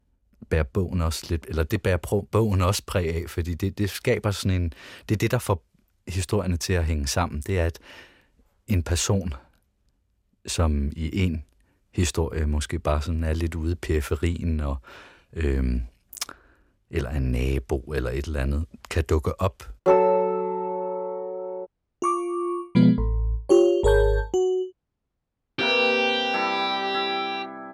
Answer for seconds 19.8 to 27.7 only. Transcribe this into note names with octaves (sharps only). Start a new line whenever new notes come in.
F#3 A4 E6
F4 C#6 D6
B2 F3 G#3 B3
A1
F4 G4 C#5
G#1 G#4 A#4 C#5 A5 G6
F#4
C3 A#3 G4 B4
G3 E4 A4
E4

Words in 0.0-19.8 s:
bærer bogen også lidt, eller det bærer bogen også præg af, fordi det, det skaber sådan en, det er det, der får historierne til at hænge sammen. Det er, at en person, som i en historie måske bare sådan er lidt ude i periferien, og, øhm, eller en nabo eller et eller andet, kan dukke op